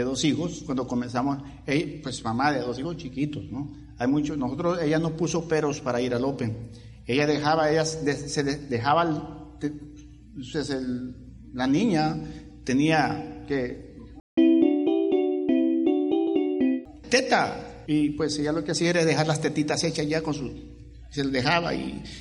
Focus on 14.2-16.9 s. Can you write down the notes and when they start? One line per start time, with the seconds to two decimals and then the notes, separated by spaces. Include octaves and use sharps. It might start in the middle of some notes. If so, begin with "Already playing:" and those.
14.37 C4 E4
14.62 D4 F#4
14.87 E4 G4
15.12 D4 F#4
15.49 C4 E4
15.86 D4 F#4
16.11 E4 G4
16.27 G4
16.36 D4 F#4
16.60 C4 E4